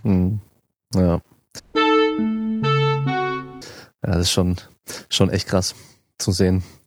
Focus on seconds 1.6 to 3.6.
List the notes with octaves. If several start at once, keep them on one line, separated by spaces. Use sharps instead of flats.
D#4 A4
A3
C#3 A4
C4 F#4